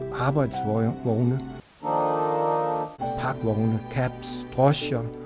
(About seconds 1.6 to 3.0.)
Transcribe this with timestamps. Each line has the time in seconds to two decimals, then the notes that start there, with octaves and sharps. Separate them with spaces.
1.83 D#3 F3 A#3 D4 D#4 A4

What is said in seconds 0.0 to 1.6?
Arbejdsvogne,